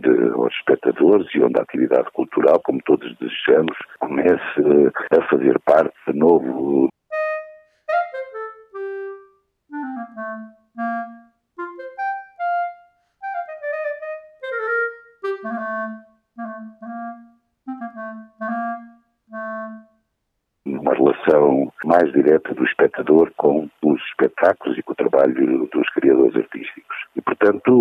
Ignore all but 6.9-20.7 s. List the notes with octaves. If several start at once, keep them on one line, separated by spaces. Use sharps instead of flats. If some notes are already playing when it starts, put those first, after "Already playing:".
D#5
D#5
F5
C5
A4
G4
D4
C4
A#3
A3
A#3
F4
C5
G5
F5
G5
F5
D#5
D5
D#5
D5
D#5
C5
A#4
A4
A#4
G4
A3
A#3
A3
A#3
A3
A3
A#3
C4
A#3
A3
A3
A#3
A3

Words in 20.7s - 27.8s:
numa relação mais direta do espectador com os espetáculos e com o trabalho dos criadores artísticos. E, portanto,